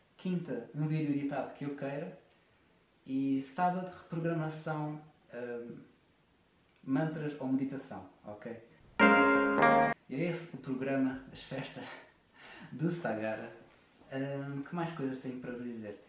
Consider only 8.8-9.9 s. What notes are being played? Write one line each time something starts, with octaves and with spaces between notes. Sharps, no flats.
G#3 C#4 A#4 C5 F5
D#2 A#3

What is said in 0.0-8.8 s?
quinta, um vídeo editado que eu queira, e sábado, reprogramação, uh, mantras ou meditação, ok?